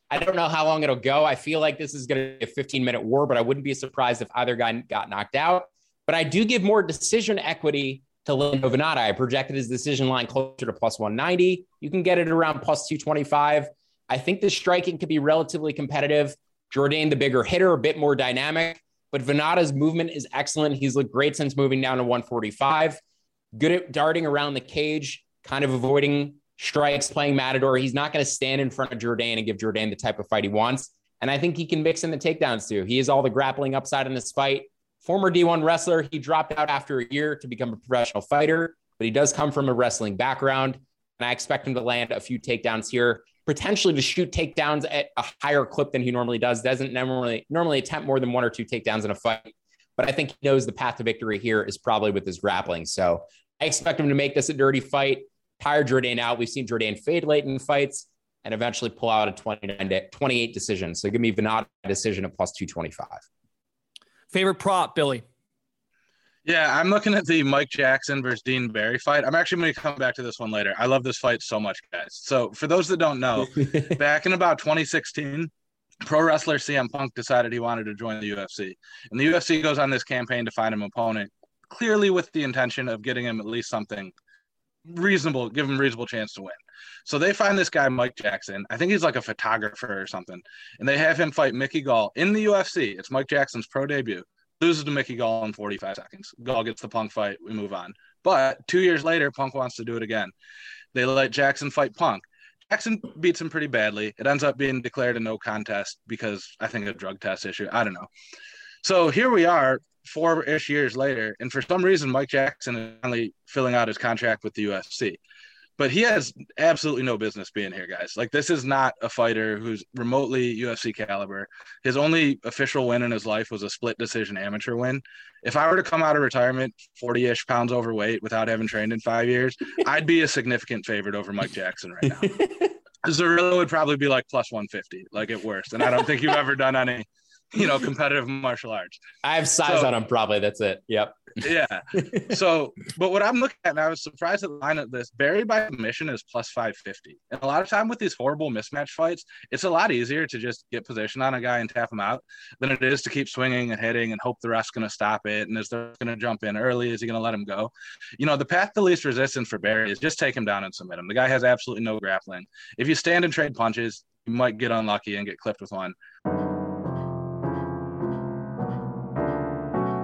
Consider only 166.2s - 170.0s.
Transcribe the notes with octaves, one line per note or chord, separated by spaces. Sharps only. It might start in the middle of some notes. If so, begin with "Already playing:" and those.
F#2 D3 G3 B3 D#4
F2 C3 F3
F2 C#3 E3
C#2 C3 F3
C2 B2 F#3 A#3
D2 C#3 F3 A#3 D4
B2 F#3 A3 C#4 F#4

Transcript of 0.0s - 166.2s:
I don't know how long it'll go. I feel like this is going to be a 15 minute war, but I wouldn't be surprised if either guy got knocked out. But I do give more decision equity to Lando Vannata. I projected his decision line closer to plus 190. You can get it around plus 225. I think the striking could be relatively competitive. Jourdain, the bigger hitter, a bit more dynamic, but Vannata's movement is excellent. He's looked great since moving down to 145. Good at darting around the cage, kind of avoiding strikes, playing Matador. He's not going to stand in front of Jourdain and give Jourdain the type of fight he wants. And I think he can mix in the takedowns too. He has all the grappling upside in this fight. Former D1 wrestler, he dropped out after a year to become a professional fighter, but he does come from a wrestling background. And I expect him to land a few takedowns here, potentially to shoot takedowns at a higher clip than he normally does. Doesn't normally normally attempt more than one or two takedowns in a fight. But I think he knows the path to victory here is probably with his grappling. So I expect him to make this a dirty fight tire Jourdain out. We've seen Jourdain fade late in fights and eventually pull out a 29 to 28 decision. So give me Vannata decision at plus 225. Favorite prop, Billy? Yeah, I'm looking at the Mike Jackson versus Dean Barry fight. I'm actually going to come back to this one later. I love this fight so much, guys. So, for those that don't know, back in about 2016, pro wrestler CM Punk decided he wanted to join the UFC. And the UFC goes on this campaign to find him an opponent, clearly with the intention of getting him at least something reasonable, give him reasonable chance to win. So they find this guy Mike Jackson. I think he's like a photographer or something, and they have him fight Mickey Gall in the UFC. It's Mike Jackson's pro debut. Loses to Mickey Gall in 45 seconds. Gall gets the Punk fight. We move on. But two years later, Punk wants to do it again. They let Jackson fight Punk. Jackson beats him pretty badly. It ends up being declared a no contest because I think a drug test issue. I don't know. So here we are four ish years later, and for some reason, Mike Jackson is finally filling out his contract with the UFC. But he has absolutely no business being here, guys. Like, this is not a fighter who's remotely UFC caliber. His only official win in his life was a split decision amateur win. If I were to come out of retirement 40 ish pounds overweight without having trained in five years, I'd be a significant favorite over Mike Jackson right now. Zerillo would probably be like plus 150, like at worst. And I don't think you've ever done any you know, competitive martial arts. I have size so, on him, probably. That's it. Yep. Yeah. So, but what I'm looking at, and I was surprised at the line of this, Barry by submission is plus 550. And a lot of time with these horrible mismatch fights, it's a lot easier to just get position on a guy and tap him out than it is to keep swinging and hitting and hope the ref's going to stop it. And is the going to jump in early? Is he going to let him go? You know, the path to least resistance for Barry is just take him down and submit him. The guy has absolutely no grappling. If you stand and trade punches, you might get unlucky and get clipped with one